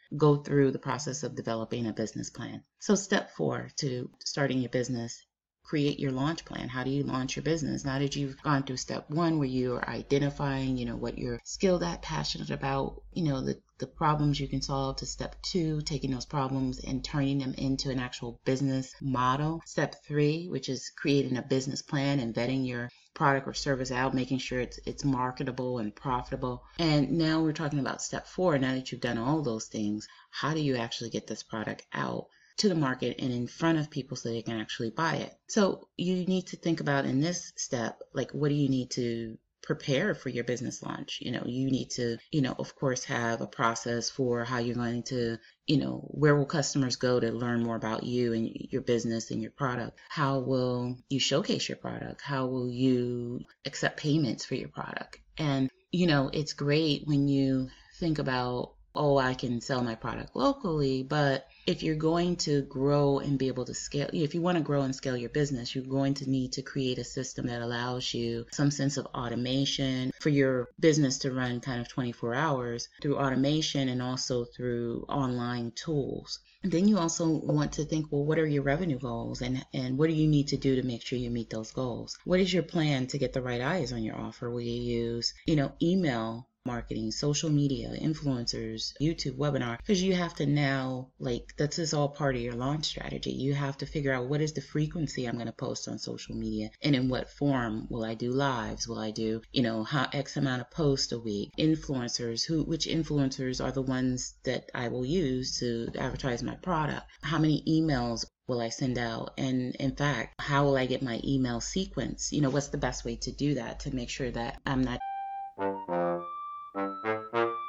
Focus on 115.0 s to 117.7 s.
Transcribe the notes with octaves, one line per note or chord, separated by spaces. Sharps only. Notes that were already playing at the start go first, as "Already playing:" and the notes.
Already playing: G5
G2 A5
A#5
F2 A#5
D6
D6
G2 E6
A2
A#2 D6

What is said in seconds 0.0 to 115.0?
go through the process of developing a business plan. So step 4 to starting your business create your launch plan. How do you launch your business? Now that you've gone through step one where you are identifying, you know, what you're skilled at, passionate about, you know, the, the problems you can solve to step two, taking those problems and turning them into an actual business model. Step three, which is creating a business plan and vetting your product or service out, making sure it's it's marketable and profitable. And now we're talking about step four. Now that you've done all those things, how do you actually get this product out? To the market and in front of people so they can actually buy it. So you need to think about in this step, like what do you need to prepare for your business launch. You know, you need to, you know, of course, have a process for how you're going to, you know, where will customers go to learn more about you and your business and your product? How will you showcase your product? How will you accept payments for your product? And, you know, it's great when you think about, oh, I can sell my product locally, but if you're going to grow and be able to scale, if you want to grow and scale your business, you're going to need to create a system that allows you some sense of automation for your business to run kind of 24 hours through automation and also through online tools. Then you also want to think, well, what are your revenue goals and, and what do you need to do to make sure you meet those goals? What is your plan to get the right eyes on your offer? Will you use, you know, email marketing, social media, influencers, YouTube webinar, because you have to now, like, this is all part of your launch strategy. You have to figure out what is the frequency I'm going to post on social media and in what form will I do lives? Will I do, you know, how X amount of posts a week? Influencers, who, which influencers are the ones that I will use to advertise my product? How many emails will I send out? And in fact, how will I get my email sequence? You know, what's the best way to do that to make sure that I'm not